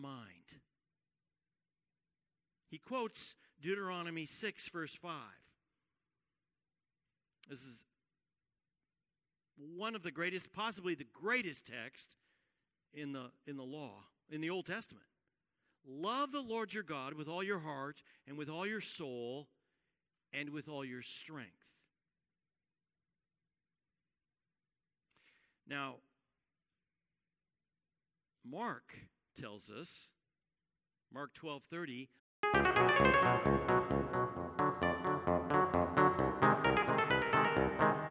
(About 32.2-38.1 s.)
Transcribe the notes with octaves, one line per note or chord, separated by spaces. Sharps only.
G#4
C#2 G4
F#4
B2 F#3 G#4
D5
C#5
C#2 C5
C#5
B2 F#3
C#2
B2 F#3
C#2
B2 F#3
F2
D3 F#3
F2 D5
D3 F#3
F2
D3 F#3
F2
D3 F#3
C2
C3 D#3 G#3
C2 A#4
G#4
C3 D#3 G#3
A4
C2 B4
A#4
C3 D#3 G#3 A4
A#4
C2
C3 D#3 G#3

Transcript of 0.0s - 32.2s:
mind. He quotes Deuteronomy 6, verse 5. This is one of the greatest, possibly the greatest text in the, in the law, in the Old Testament. Love the Lord your God with all your heart and with all your soul and with all your strength. Now, Mark tells us, Mark 12:30,